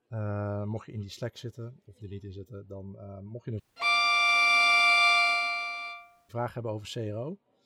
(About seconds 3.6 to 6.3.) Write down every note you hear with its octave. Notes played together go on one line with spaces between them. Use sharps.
F5 D6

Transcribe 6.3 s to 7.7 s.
vraag hebben over CRO.